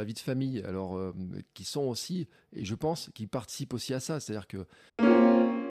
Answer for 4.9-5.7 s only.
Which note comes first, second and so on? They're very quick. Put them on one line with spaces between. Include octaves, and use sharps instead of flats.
A#3 C#4 F4 C4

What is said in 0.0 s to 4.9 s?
la vie de famille, alors euh, qui sont aussi, et je pense, qui participent aussi à ça. C'est-à-dire que